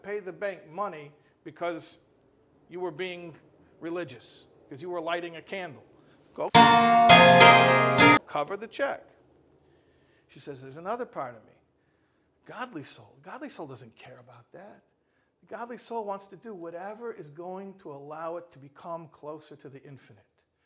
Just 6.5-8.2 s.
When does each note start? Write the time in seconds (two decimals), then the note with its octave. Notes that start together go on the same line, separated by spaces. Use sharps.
6.55 A#3 F4 F#4
7.09 C3 F3 F4 G#4 G#5
7.40 G4 G#4 A#4 C5 D#5
7.98 D4 G#4 A#4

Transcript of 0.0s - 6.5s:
pay the bank money because you were being religious, because you were lighting a candle? Go